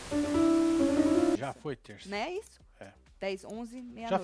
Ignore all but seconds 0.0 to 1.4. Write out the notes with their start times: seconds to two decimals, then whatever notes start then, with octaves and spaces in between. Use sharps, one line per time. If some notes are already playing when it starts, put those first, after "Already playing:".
0.11 D4
0.23 D4
0.34 E4
0.79 C#4
0.88 D4
0.97 D#4
1.06 E4
1.15 F4